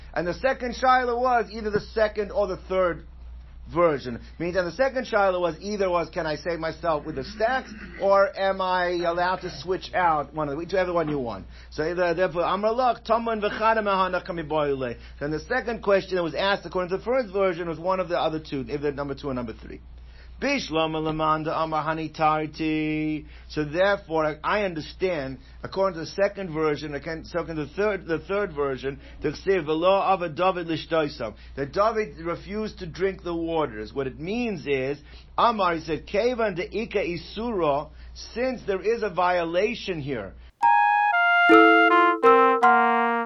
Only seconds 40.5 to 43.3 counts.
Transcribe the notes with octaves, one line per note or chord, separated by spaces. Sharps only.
G#5 A#5
F5
E4 A4 E6
F4
C4 A#4 E6
A#3 F#5 C6 F6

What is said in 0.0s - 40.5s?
And the second shilah was either the second or the third version. Means that the second shilah was either was, can I save myself with the stacks, or am I allowed to switch out one of the, whichever one you want. So either, therefore, V'chadam Ahana Then the second question that was asked according to the first version was one of the other two, either number two or number three. Bishlam Lamanda Amahani Tariti. So therefore, I understand, according to the second version, according to the third, the third version, the law of a David Lishtoisam, that David refused to drink the waters. What it means is, Amar, he said, Kevan de Ika Isura, since there is a violation here,